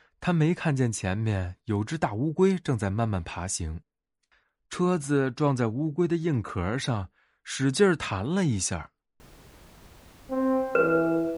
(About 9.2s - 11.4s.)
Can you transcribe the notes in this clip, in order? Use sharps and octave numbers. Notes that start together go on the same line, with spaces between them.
C4
E3 B4